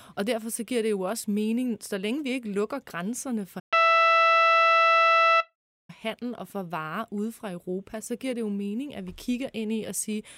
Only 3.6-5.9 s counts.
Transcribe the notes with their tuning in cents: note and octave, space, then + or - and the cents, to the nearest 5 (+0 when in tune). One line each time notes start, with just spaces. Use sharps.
E5 +5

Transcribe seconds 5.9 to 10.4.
handel og for varer ude fra Europa, så giver det jo mening, at vi kigger ind i og siger,